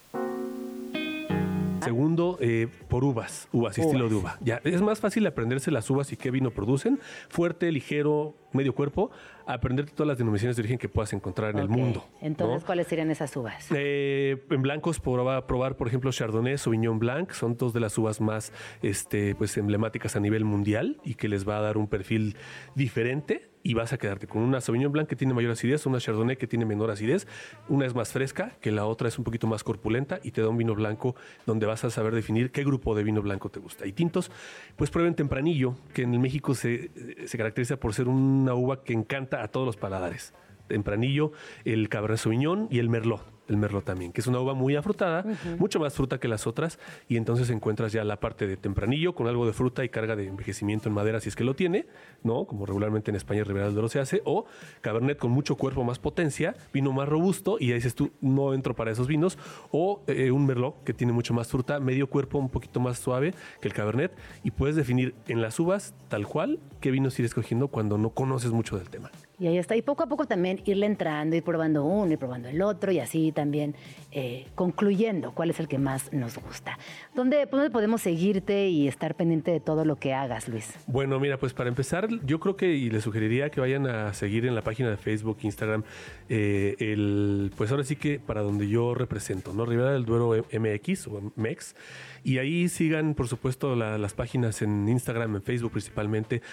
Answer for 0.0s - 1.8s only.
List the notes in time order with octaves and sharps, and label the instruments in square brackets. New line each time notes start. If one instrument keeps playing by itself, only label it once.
[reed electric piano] A#3 C4 F#4
[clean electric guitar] D#4
[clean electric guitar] F#2 [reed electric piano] D#3 G#4